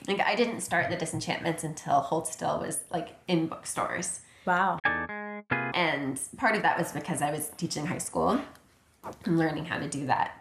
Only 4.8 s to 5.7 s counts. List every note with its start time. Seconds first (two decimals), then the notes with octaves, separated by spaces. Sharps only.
4.85 E2 A#2 D#4 A4 D5 G#5
5.09 G#3
5.51 C3 A#3 F4 G#4 B4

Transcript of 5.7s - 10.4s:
And part of that was because I was teaching high school and learning how to do that.